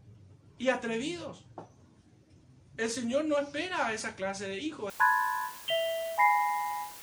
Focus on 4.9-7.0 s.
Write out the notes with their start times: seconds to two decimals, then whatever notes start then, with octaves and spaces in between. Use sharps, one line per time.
5.00 A5 B5 C6 F#6 G#6 A6
5.68 E5 B6 F7 G7
6.18 G#5 B5 A#6 C7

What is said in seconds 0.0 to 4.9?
y atrevidos. El Señor no espera a esa clase de hijos.